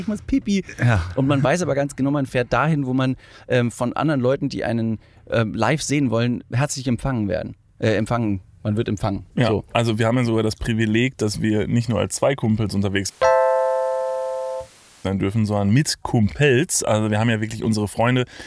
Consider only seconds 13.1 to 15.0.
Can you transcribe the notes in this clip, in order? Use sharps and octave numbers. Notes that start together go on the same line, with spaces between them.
C5 E5 A5